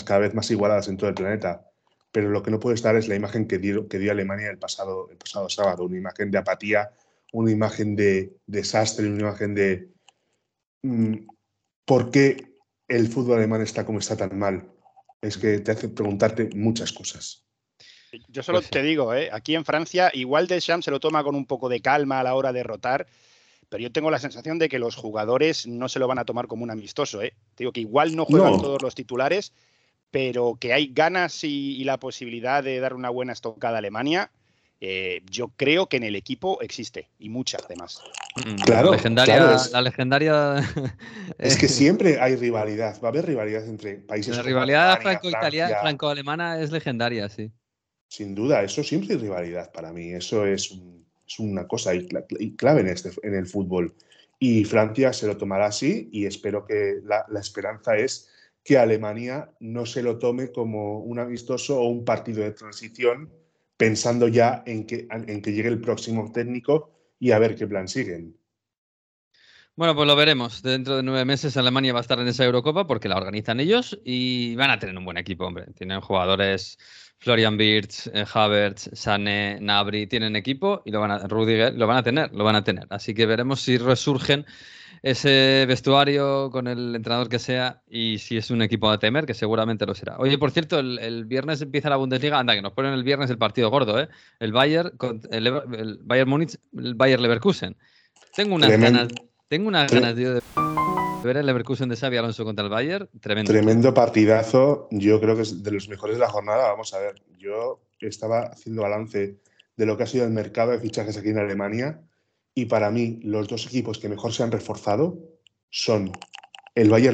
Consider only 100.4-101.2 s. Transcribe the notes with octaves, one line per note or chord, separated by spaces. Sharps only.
D#3 D6
C6
F#3
B5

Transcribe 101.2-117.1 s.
ver el Leverkusen de Xavi Alonso contra el Bayern. Tremendo. Tremendo partidazo. Yo creo que es de los mejores de la jornada. Vamos a ver. Yo estaba haciendo balance de lo que ha sido el mercado de fichajes aquí en Alemania. Y para mí, los dos equipos que mejor se han reforzado son el Bayern